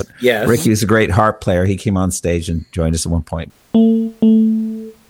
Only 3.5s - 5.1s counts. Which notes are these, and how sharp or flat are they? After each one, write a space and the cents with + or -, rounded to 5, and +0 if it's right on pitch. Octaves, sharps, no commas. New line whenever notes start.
A3 +40
A3 +5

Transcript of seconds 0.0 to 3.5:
But yes. Ricky was a great harp player. He came on stage and joined us at one point.